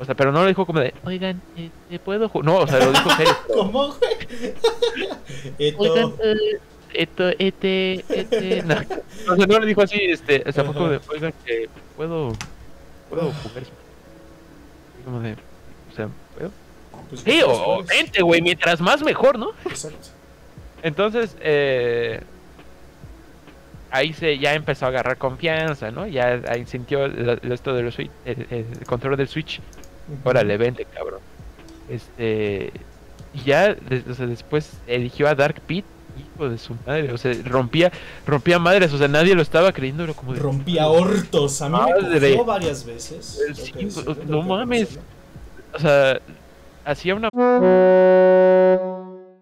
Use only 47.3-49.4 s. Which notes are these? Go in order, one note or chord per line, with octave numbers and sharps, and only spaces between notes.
B3
F#3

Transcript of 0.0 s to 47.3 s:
sea, pero no lo dijo como de, oigan, este, puedo ju-?" No, o sea, lo dijo serio. ¿Cómo, güey? Oigan, eh, esto, este, este, no, o sea, no le dijo así, este, o sea, fue como de, oigan, que puedo, puedo jugar. Así Como de, o sea, ¿puedo? pues, Sí, ¿qué o, vente, güey, mientras más mejor, ¿no? Exacto. Entonces, eh, ahí se ya empezó a agarrar confianza, ¿no? Ya ahí sintió el- esto del switch, el, el control del switch. Ujú. Órale, vente, cabrón. Este, y ya o sea, después eligió a Dark Pit, hijo de su madre, o sea, rompía, rompía madres, o sea, nadie lo estaba creyendo, era como de, Rompía hortos. A mí me Madre. cogió varias veces. Tengo sí, que decirlo, no tengo que mames. o sea, hacía una